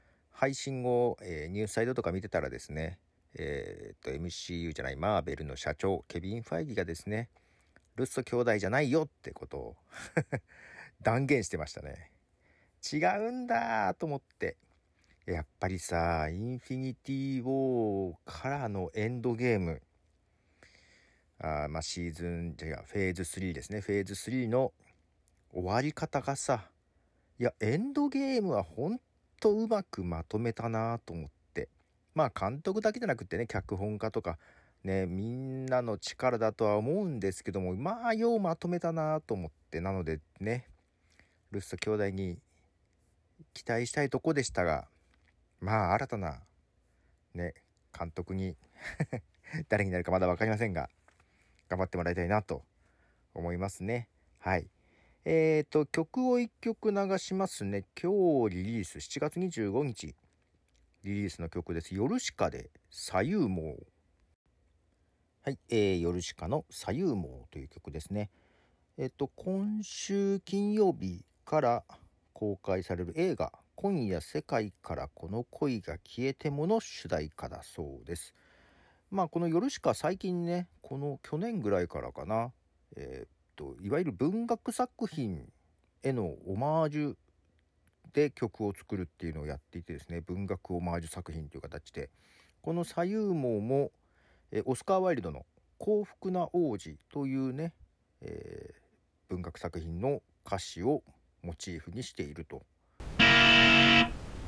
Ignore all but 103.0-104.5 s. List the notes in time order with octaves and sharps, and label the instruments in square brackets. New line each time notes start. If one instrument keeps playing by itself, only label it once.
[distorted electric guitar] A#3 E4